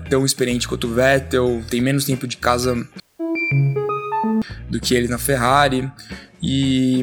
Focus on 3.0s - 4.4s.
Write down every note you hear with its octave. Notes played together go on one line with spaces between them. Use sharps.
E4
D7
C#3
G#4
D#6
A5
A3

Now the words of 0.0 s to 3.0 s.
tão experiente quanto o Vettel, tem menos tempo de casa